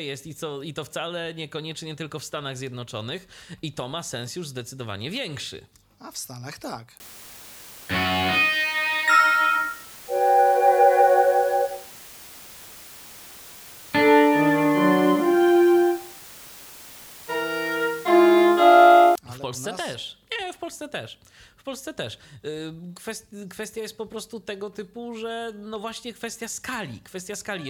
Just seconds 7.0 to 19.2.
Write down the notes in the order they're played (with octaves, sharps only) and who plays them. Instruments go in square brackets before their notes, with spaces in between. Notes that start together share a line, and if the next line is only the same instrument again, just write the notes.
[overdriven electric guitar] F#2 F#4
D#4
[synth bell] E6 F6 A#6
[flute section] F#4 B4 C#5 G5
[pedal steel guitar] D4 [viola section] A4 A#5
[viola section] D#3
F#3 C6
F4 G5
[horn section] E3 A#4
G#3 E4 F4
D4 F4 G#4 E5 F5